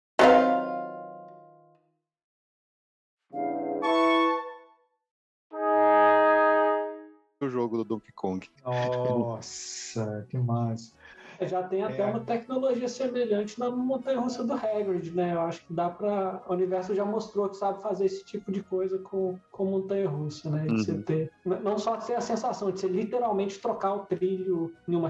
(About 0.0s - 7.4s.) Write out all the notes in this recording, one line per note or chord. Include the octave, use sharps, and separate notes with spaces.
D#3 F#3 C4 F4 B4 F5
E2 G2 C#3 F5
E4 B4 A5 C#6
D#4 G#4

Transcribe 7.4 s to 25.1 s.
o jogo do Donkey Kong. Nossa, que massa. Já tem até é. uma tecnologia semelhante na montanha-russa do Hagrid, né? Eu acho que dá para O universo já mostrou que sabe fazer esse tipo de coisa com, com montanha-russa, né? Uhum. você ter, não só ter a sensação de você literalmente trocar o trilho em uma